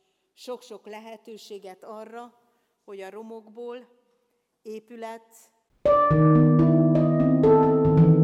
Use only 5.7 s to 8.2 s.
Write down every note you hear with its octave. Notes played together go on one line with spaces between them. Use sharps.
D5
D#3
B3
E4
D#5
C4
A4
A4
D#3
E3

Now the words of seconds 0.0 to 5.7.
sok-sok lehetőséget arra, hogy a romokból épület,